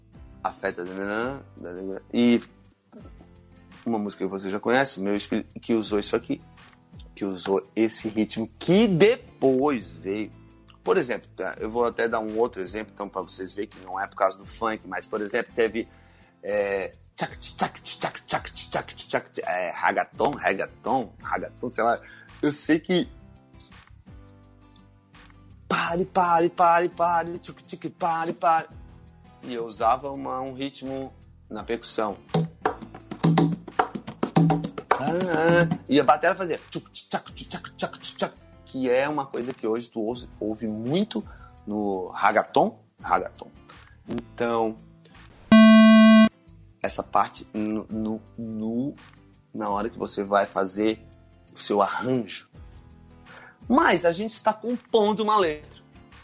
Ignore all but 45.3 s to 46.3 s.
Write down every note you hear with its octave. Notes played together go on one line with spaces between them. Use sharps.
A3